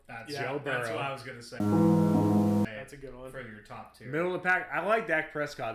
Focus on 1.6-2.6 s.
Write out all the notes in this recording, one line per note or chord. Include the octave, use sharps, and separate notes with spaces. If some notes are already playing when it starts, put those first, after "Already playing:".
Already playing: G#2
E3
G#2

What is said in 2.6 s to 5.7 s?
That's a good one. for your top two. middle of the pack. I like Dak Prescott.